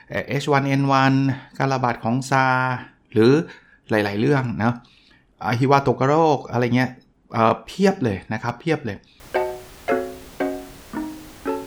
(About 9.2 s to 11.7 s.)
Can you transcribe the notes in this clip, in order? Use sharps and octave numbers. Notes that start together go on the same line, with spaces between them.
F#4 C5 D#5 F#5 A5
C4 F#4 A4 C#5 F5
C#4 F#4 C5 D#5 F#5
A3 C4 D#4
C#4 F#4 A4 C#5 A5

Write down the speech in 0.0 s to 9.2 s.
H1N1 การระบาดของซาร์สหรือหลาย ๆ เรื่องนะอหิวาตกโรคอะไรเงี้ยเพียบเลยนะครับเพียบเลย